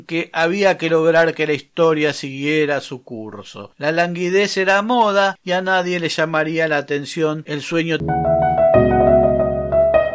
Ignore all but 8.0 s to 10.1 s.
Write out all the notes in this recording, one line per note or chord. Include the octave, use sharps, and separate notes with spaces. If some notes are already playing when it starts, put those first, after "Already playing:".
Already playing: D#2 C#3 E3
F#5
E5
F#5
E5
C#2 B2 F#3 D#5
F#5
D#5
E5
D#5
D#5
E5
D#5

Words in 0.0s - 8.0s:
que había que lograr que la historia siguiera su curso. La languidez era moda y a nadie le llamaría la atención el sueño